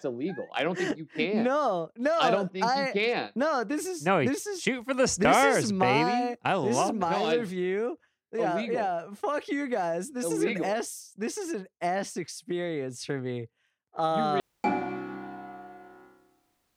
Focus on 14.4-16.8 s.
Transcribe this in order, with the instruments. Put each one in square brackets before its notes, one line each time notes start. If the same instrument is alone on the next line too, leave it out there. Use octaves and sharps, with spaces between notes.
[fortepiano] C2 F#3 D4 [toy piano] G#5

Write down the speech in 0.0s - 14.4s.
illegal. I don't think you can. no, no, I don't think I- you can. No, this is no, this is shoot for the this stars, is baby. my- I this love is my No, I- review. Yeah, Illegal. yeah. Fuck you guys. This is an S. This is an S experience for me. You Um,